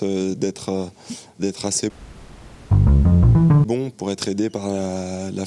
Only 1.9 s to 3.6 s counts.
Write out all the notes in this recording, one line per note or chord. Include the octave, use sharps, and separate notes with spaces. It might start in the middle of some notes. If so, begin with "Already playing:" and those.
G1
C#2
F2
A#1
E3
D3